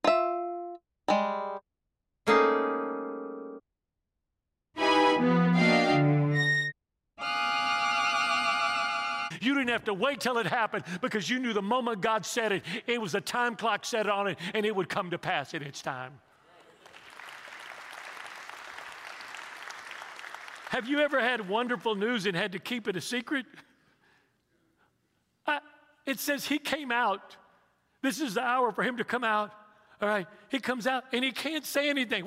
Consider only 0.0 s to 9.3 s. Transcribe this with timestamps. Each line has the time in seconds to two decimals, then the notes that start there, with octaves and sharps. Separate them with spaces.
0.04 F4 E5
1.08 G3 G#3
2.27 G3 A3 A#3 C#4 D#4 G#4
4.79 D#4 E4 G4 B4 G#5 B5
5.18 F3 B3
5.55 A#3 D4 F#4 D#5 F5 G5
5.93 D3
6.35 A#6
7.21 F5 G#5 D6 D#6 F6 F#6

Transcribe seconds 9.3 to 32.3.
You didn't have to wait till it happened because you knew the moment God said it, it was a time clock set on it and it would come to pass at its time. Have you ever had wonderful news and had to keep it a secret? It says he came out. This is the hour for him to come out. All right, he comes out and he can't say anything.